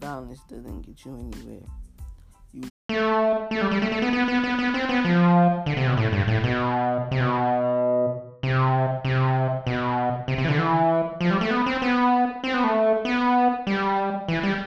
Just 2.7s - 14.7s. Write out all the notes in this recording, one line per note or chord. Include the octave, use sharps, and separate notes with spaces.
A3
A3
G3
G3
A3
A3
B3
B3
B3
B3
B3
C4
B3
F3
D3
C3
B2
A2
G2
A2
B2
C3
B2
C3
C3
B2
C3
C3
E3
D3
E3
F3
G3
A3
B3
C4
B3
C4
B3
A3
B3
G3
E3
G3